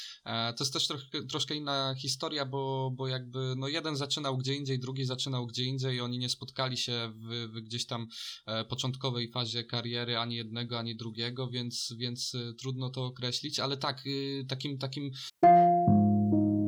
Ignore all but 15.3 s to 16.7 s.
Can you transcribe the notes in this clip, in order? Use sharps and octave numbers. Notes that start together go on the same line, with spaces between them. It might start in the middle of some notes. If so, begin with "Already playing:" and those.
F3 F5
G#2
D#4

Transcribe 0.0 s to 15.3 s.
E, to jest też trochę, troszkę inna historia, bo, bo jakby no jeden zaczynał gdzie indziej, drugi zaczynał gdzie indziej, oni nie spotkali się w, w gdzieś tam e, początkowej fazie kariery ani jednego, ani drugiego, więc, więc e, trudno to określić, ale tak, e, takim, takim